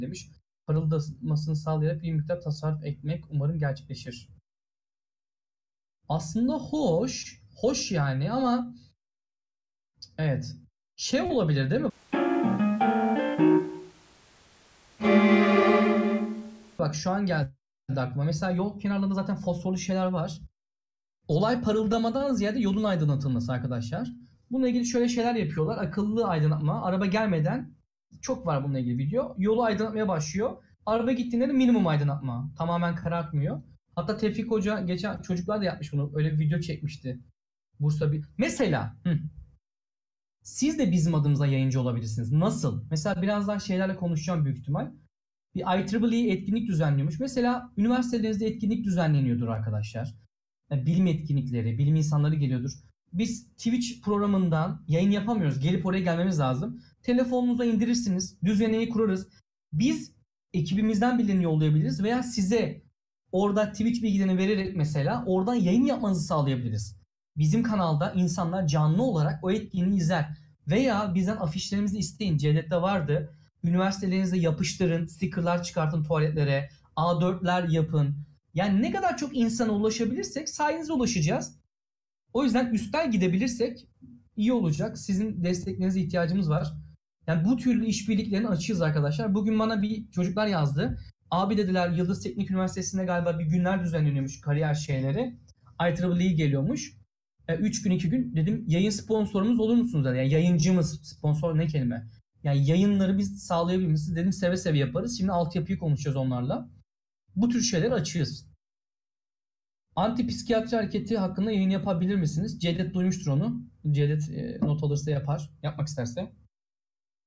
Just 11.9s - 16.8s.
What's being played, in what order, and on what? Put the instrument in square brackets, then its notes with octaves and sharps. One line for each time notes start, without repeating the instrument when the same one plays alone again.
[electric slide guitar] C#4 D4 E4 F4 C#5 D5
B2 G3 A#3
G#3
A3 A#3 A#4 G5
D4 C5
E3 D#4 F#4
[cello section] G#3 A3 F4 G4 G#4 D5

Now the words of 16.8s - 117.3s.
Bak şu an geldi aklıma. Mesela yol kenarlarında zaten fosforlu şeyler var. Olay parıldamadan ziyade yolun aydınlatılması arkadaşlar. Bununla ilgili şöyle şeyler yapıyorlar. Akıllı aydınlatma. Araba gelmeden çok var bununla ilgili video. Yolu aydınlatmaya başlıyor. Araba gittiğinde de minimum aydınlatma. Tamamen karartmıyor. Hatta Tevfik Hoca geçen çocuklar da yapmış bunu. Öyle bir video çekmişti. Bursa bir. Mesela hı, siz de bizim adımıza yayıncı olabilirsiniz. Nasıl? Mesela birazdan şeylerle konuşacağım büyük ihtimal. Bir IEEE etkinlik düzenliyormuş. Mesela üniversitelerinizde etkinlik düzenleniyordur arkadaşlar. Yani bilim etkinlikleri, bilim insanları geliyordur. Biz Twitch programından yayın yapamıyoruz. Gelip oraya gelmemiz lazım. Telefonunuza indirirsiniz. Düzeneyi kurarız. Biz ekibimizden birilerini yollayabiliriz veya size orada Twitch bilgilerini vererek mesela oradan yayın yapmanızı sağlayabiliriz. Bizim kanalda insanlar canlı olarak o etkinliği izler. Veya bizden afişlerimizi isteyin. Cevdet'te vardı. Üniversitelerinize yapıştırın, stickerlar çıkartın tuvaletlere, A4'ler yapın. Yani ne kadar çok insana ulaşabilirsek sayenizde ulaşacağız. O yüzden üstel gidebilirsek iyi olacak. Sizin desteklerinize ihtiyacımız var. Yani bu türlü işbirliklerini açığız arkadaşlar. Bugün bana bir çocuklar yazdı. Abi dediler Yıldız Teknik Üniversitesi'nde galiba bir günler düzenleniyormuş kariyer şeyleri. IEEE geliyormuş. 3 gün 2 gün dedim yayın sponsorumuz olur musunuz. Yani yayıncımız sponsor ne kelime. Yani yayınları biz sağlayabilir Dedim seve seve yaparız. Şimdi altyapıyı konuşacağız onlarla. Bu tür şeyler açığız. Anti psikiyatri hareketi hakkında yayın yapabilir misiniz? Cevdet duymuştur onu. Cevdet e, not alırsa yapar. Yapmak isterse.